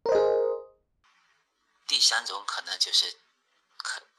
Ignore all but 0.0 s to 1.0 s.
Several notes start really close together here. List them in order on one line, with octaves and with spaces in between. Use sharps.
A#4 C5 D#5 G#4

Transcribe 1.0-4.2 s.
第三种可能就是可，